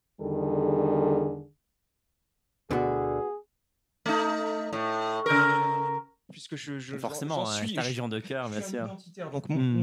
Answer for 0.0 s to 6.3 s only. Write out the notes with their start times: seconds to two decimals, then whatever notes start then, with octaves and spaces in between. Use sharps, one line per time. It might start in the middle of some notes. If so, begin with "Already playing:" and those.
0.21 E2 D3 D#3 G3 G#4 A4
2.71 D2 B2 D3 B3 F#4 G#4
4.06 A3 D#4
4.73 A2
5.26 C#3 A#4